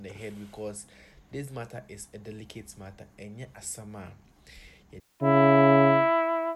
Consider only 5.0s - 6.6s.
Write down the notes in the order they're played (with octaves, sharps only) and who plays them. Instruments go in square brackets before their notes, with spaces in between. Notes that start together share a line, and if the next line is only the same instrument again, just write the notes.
[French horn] C#3 [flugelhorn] E4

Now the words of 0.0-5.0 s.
the head because this matter is a delicate matter and yet asama yeah